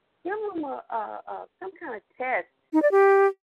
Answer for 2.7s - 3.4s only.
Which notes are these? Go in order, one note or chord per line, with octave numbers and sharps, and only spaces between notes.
D#4
D5
G4